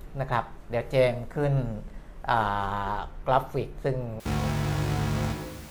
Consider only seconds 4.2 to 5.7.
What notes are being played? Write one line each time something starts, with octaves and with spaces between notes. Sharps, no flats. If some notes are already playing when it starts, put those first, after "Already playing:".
G#1 D2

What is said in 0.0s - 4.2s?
นะครับ เดี๋ยวแจ้งขึ้นกราฟิกซึ่ง